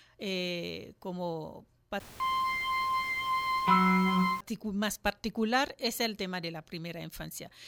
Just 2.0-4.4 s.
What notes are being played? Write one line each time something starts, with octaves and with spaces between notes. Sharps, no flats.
C6
F#3 B5 E6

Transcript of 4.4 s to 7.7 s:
más particular es el tema de la primera infancia.